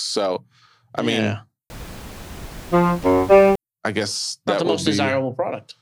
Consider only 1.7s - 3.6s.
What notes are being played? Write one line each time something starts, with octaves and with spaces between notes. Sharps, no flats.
F3
F#2
G3